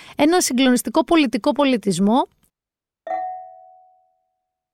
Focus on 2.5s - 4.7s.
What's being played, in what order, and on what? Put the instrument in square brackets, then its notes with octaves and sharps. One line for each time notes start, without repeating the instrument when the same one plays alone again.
[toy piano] E5 F#5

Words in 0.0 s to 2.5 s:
Ένα συγκλονιστικό πολιτικό πολιτισμό